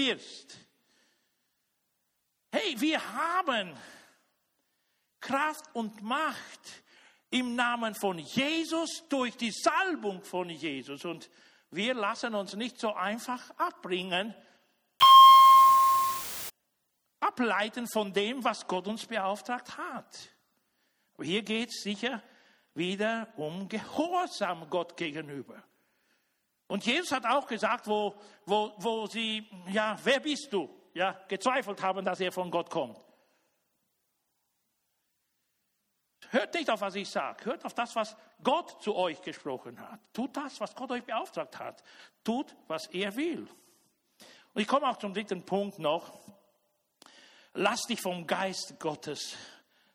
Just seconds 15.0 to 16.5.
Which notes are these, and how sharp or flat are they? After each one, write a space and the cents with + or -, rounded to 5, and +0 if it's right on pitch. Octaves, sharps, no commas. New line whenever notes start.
C6 +35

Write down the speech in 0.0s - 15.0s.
wirst. Hey, wir haben Kraft und Macht im Namen von Jesus durch die Salbung von Jesus. Und wir lassen uns nicht so einfach abbringen,